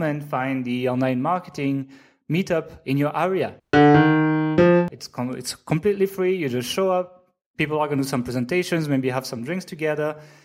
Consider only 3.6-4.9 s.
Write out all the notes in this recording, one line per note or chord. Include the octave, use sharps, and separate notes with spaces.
D3
D#3
F3